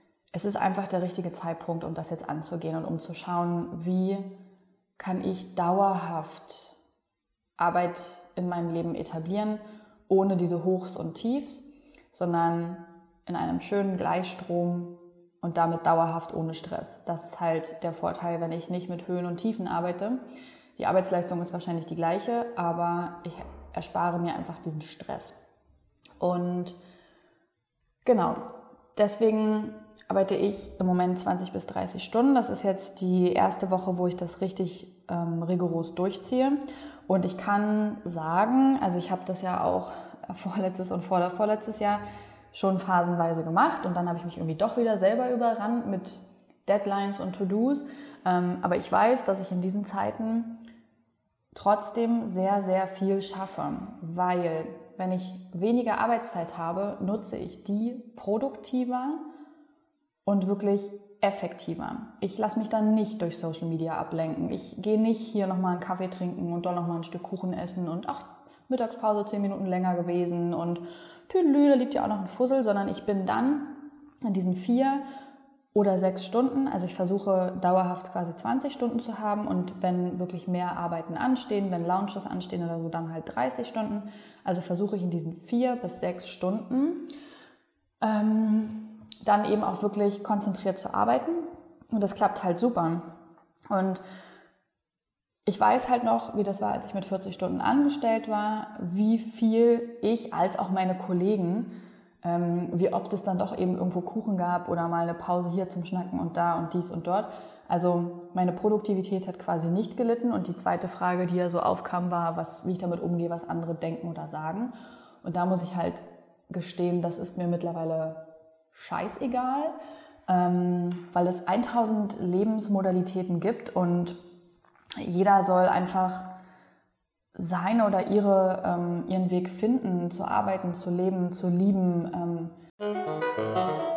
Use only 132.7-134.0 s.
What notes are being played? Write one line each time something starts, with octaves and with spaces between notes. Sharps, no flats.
G#3
F#4
D#3
B4
A2
F#3
D#3
E4